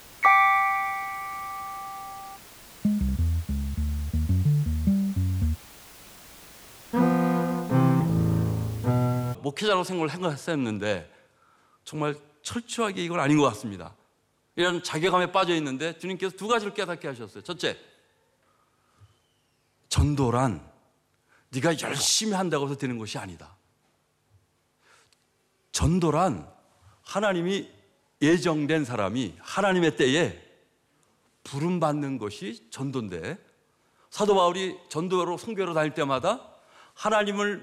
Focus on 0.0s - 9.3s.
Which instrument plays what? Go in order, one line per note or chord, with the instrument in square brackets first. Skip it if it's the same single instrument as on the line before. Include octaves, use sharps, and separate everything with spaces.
[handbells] G5 D6 B6 C#7
[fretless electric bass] G#3
C2
E2
C#2
D2
D#2
F#2
D3
D#2
G3
F#2
D#2
[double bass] F3 B3
C3 E3
A1 E2
B2